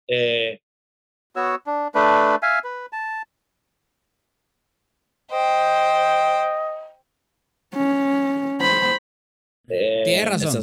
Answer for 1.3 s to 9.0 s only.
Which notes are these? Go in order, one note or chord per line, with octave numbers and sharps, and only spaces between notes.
B3 F#4 C#5 E6
D4
A3 D4 B4
E5 F5 G#5
B4
A5
C5 D#5 G5
C#4
C5 B5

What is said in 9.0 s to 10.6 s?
eh, Tienes razón.